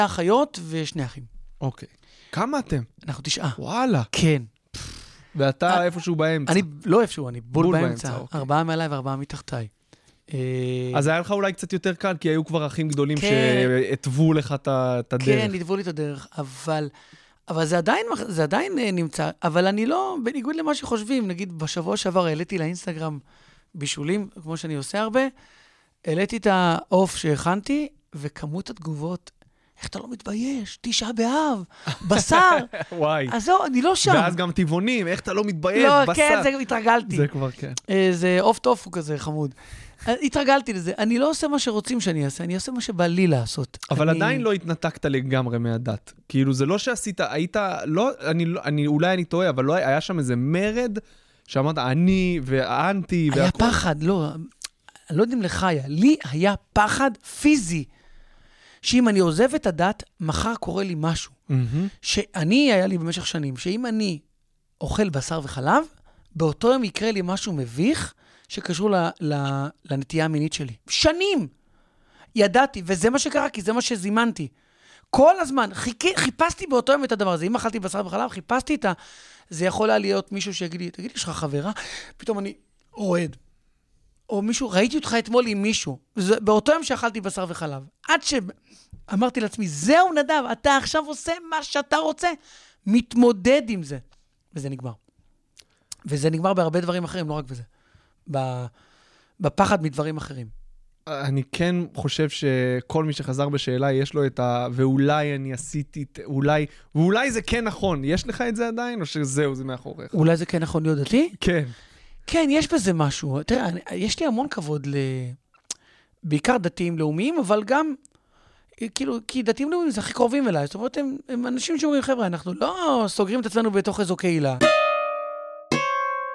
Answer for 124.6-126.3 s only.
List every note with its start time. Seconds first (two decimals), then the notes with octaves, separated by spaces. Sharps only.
124.61 D5 D#5 F5
125.72 C5 C#5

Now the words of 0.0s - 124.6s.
אחיות ושני אחים. אוקיי. כמה אתם? אנחנו תשעה. וואלה. כן. ואתה אה, איפשהו באמצע. אני לא איפשהו, אני בול, באמצע. אוקיי. ארבעה מעליי וארבעה מתחתיי. אה, אז היה לך אולי קצת יותר קל, כי היו כבר אחים גדולים כן. שהתוו לך את הדרך. כן, נידבו לי את הדרך, אבל, אבל זה, עדיין, זה עדיין אה, נמצא. אבל אני לא, בניגוד למה שחושבים, נגיד בשבוע שעבר העליתי לאינסטגרם בישולים, כמו שאני עושה הרבה, העליתי את העוף שהכנתי, וכמות התגובות, איך אתה לא מתבייש? תשעה באב, בשר. וואי. אז זהו, אני לא שם. ואז גם טבעונים, איך אתה לא מתבייש? לא, בשר. כן, זה התרגלתי. זה כבר כן. אה, זה עוף טופו כזה חמוד. אה, התרגלתי לזה. אני לא עושה מה שרוצים שאני אעשה, אני עושה מה שבא לי לעשות. אבל אני... עדיין לא התנתקת לגמרי מהדת. כאילו, זה לא שעשית, היית, לא, אני, לא- אני, אולי אני טועה, אבל לא היה שם איזה מרד שאמרת, אני והאנטי היה והכל. פחד, לא, אני לא יודע אם לך היה, לי היה פחד פיזי, שאם אני עוזב את הדת, מחר קורה לי משהו. מהמם. שאני, היה לי במשך שנים, שאם אני אוכל בשר וחלב, באותו יום יקרה לי משהו מביך שקשור ל, ל, לנטייה המינית שלי. שנים! ידעתי, וזה מה שקרה, כי זה מה שזימנתי. כל הזמן, חיכי, חיפשתי באותו יום את הדבר הזה. אם אכלתי בשר וחלב, חיפשתי את ה... זה יכול היה להיות מישהו שיגיד לי, תגיד, יש לך חברה? פתאום אני רועד. או מישהו, ראיתי אותך אתמול עם מישהו. זה, באותו יום שאכלתי בשר וחלב. עד שאמרתי לעצמי, זהו, נדב, אתה עכשיו עושה מה שאתה רוצה. מתמודד עם זה. וזה נגמר. וזה נגמר בהרבה דברים אחרים, לא רק בזה. בפחד מדברים אחרים. אני כן חושב שכל מי שחזר בשאלה, יש לו את ה... ואולי אני עשיתי... אולי... ואולי זה כן נכון. יש לך את זה עדיין, או שזהו, זה מאחוריך? אולי זה כן נכון להיות דתי? כן. כן, יש בזה משהו. תראה, אני, יש לי המון כבוד ל... בעיקר דתיים לאומיים, אבל גם, כאילו, כי דתיים לאומיים זה הכי קרובים אליי. זאת אומרת, הם, הם אנשים שאומרים, חבר'ה, אנחנו לא סוגרים את עצמנו בתוך איזו קהילה.